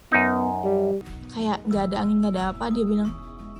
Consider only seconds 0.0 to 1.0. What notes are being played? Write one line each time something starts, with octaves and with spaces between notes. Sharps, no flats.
F#2 B3 D#4
G3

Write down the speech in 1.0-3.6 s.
kayak gak ada angin gak ada apa dia bilang